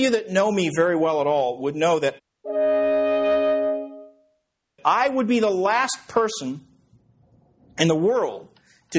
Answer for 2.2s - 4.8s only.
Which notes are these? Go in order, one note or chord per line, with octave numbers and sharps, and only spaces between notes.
C#4 G#4 D#5